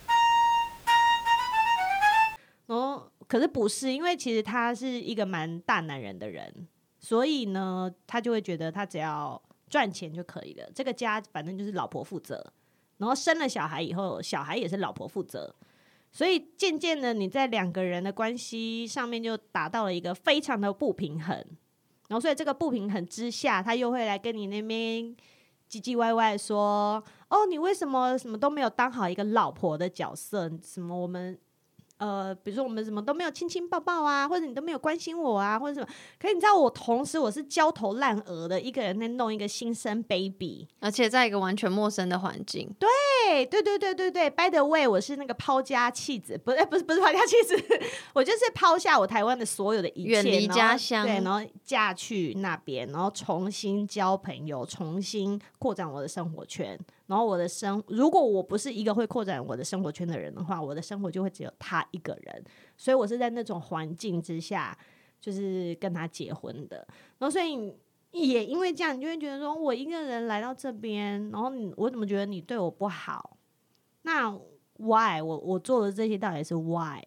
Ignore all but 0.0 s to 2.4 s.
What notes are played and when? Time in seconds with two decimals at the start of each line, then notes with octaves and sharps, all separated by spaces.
0.09 A#5
0.87 A#5
1.26 A#5
1.38 B5
1.52 A5
1.65 A#5
1.77 F#5
1.88 G5
2.01 G#5
2.12 A5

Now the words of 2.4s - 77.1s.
然后，可是不是，因为其实他是一个蛮大男人的人，所以呢，他就会觉得他只要赚钱就可以了，这个家反正就是老婆负责。然后生了小孩以后，小孩也是老婆负责，所以渐渐的，你在两个人的关系上面就达到了一个非常的不平衡。然后，所以这个不平衡之下，他又会来跟你那边唧唧歪歪说：“哦，你为什么什么都没有当好一个老婆的角色？什么我们。”呃，比如说我们什么都没有亲亲抱抱啊，或者你都没有关心我啊，或者什么。可是你知道，我同时我是焦头烂额的一个人在弄一个新生 baby，而且在一个完全陌生的环境。对，对，对，对，对，对。By the way，我是那个抛家弃子，不是，不是，不是抛家弃子，我就是抛下我台湾的所有的一切，远离家乡，对，然后嫁去那边，然后重新交朋友，重新扩展我的生活圈。然后我的生，如果我不是一个会扩展我的生活圈的人的话，我的生活就会只有他一个人。所以我是在那种环境之下，就是跟他结婚的。然后所以也因为这样，你就会觉得说我一个人来到这边，然后你我怎么觉得你对我不好？那 why 我我做的这些到底是 why？